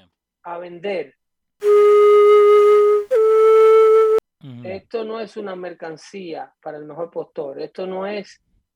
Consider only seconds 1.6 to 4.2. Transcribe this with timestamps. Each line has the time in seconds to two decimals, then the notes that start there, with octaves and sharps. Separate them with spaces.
1.63 G#4
3.11 C5
3.15 A4